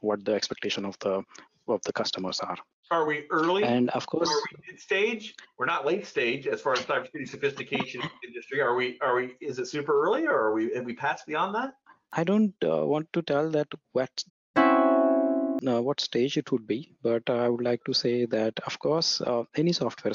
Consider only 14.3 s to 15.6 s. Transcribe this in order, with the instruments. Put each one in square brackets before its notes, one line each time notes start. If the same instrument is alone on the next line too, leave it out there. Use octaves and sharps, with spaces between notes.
[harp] C4 C#4 E4 F#4 E5